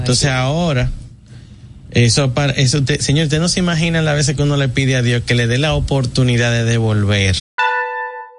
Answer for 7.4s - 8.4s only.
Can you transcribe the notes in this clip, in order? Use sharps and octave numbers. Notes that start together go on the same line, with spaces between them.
B4 A5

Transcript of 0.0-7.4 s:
Entonces ahora, eso para, eso te- señor, usted no se imagina las veces que uno le pide a Dios que le dé la oportunidad de devolver.